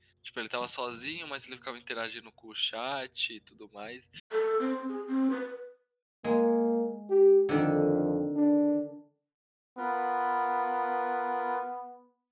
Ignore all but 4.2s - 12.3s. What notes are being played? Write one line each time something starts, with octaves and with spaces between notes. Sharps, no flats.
A4
C4
G#4
C4
B4
G#3 A#3
G4
F2 D3 D#3
D4
B3 F4 A#4 B4